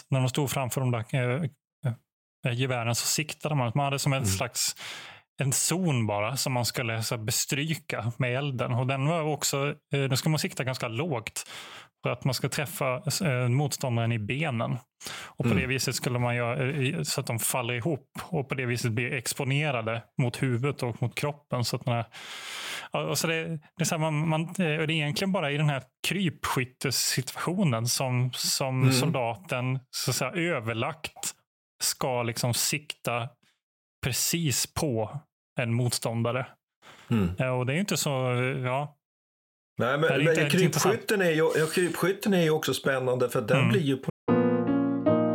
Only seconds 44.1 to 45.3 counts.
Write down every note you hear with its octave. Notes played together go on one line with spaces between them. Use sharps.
A#2 F3 A#3 B3
C#4
A#2 F3 A#3 D#4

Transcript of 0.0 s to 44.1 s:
när de stod framför de där eh, eh, gevären så siktade man. Man hade som en mm. slags en zon bara som man skulle så bestryka med elden. Och den var också, då ska man sikta ganska lågt för att man ska träffa eh, motståndaren i benen. Och på mm. det viset skulle man göra eh, så att de faller ihop och på det viset blir exponerade mot huvudet och mot kroppen. Så att den här, och så det, det, är så man, man, det är egentligen bara i den här krypskyttesituationen som, som mm. soldaten så att säga, överlagt ska liksom sikta precis på en motståndare. Mm. Och det är inte så, ja. Nej, men, men krypskytten, är ju, ja, krypskytten är ju också spännande för den mm. blir ju på